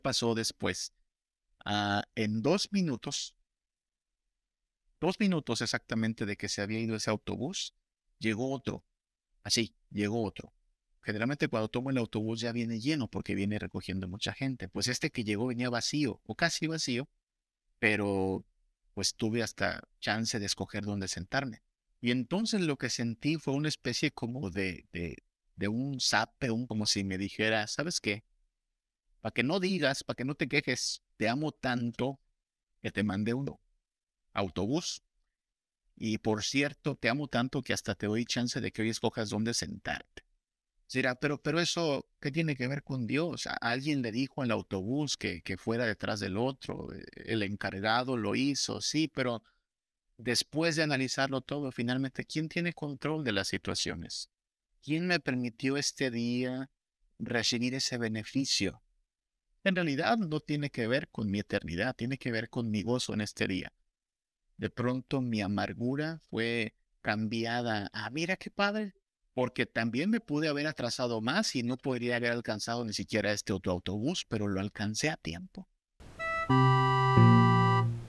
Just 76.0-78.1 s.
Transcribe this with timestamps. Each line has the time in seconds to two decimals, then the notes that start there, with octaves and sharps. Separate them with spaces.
76.20 E5 E6
76.50 C3 G4 B5
77.17 A#2 F3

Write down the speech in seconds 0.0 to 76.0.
pasó después? Ah, en dos minutos, dos minutos exactamente de que se había ido ese autobús, llegó otro. Así, llegó otro. Generalmente cuando tomo el autobús ya viene lleno porque viene recogiendo mucha gente. Pues este que llegó venía vacío o casi vacío, pero pues tuve hasta chance de escoger dónde sentarme. Y entonces lo que sentí fue una especie como de, de, de un zape, un, como si me dijera, ¿sabes qué? Para que no digas, para que no te quejes, te amo tanto que te mandé un autobús. Y por cierto, te amo tanto que hasta te doy chance de que hoy escojas dónde sentarte. Dirá, pero, pero eso, ¿qué tiene que ver con Dios? alguien le dijo al autobús que, que fuera detrás del otro, eh, el encargado lo hizo, sí, pero después de analizarlo todo, finalmente, ¿quién tiene control de las situaciones? ¿Quién me permitió este día recibir ese beneficio. En realidad no tiene que ver con mi eternidad, tiene que ver con mi gozo en este día. De pronto mi amargura fue cambiada a, mira qué padre, porque también me pude haber atrasado más y no podría haber alcanzado ni siquiera este otro autobús, pero lo alcancé a tiempo.